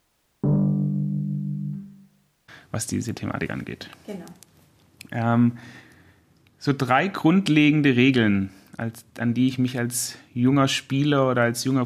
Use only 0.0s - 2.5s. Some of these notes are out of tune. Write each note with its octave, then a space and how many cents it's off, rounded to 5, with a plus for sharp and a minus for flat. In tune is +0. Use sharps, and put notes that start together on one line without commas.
D3 +0 G3 +0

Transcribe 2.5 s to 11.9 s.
was diese Thematik angeht. Genau. Ähm, so drei grundlegende Regeln, als, an die ich mich als junger Spieler oder als junger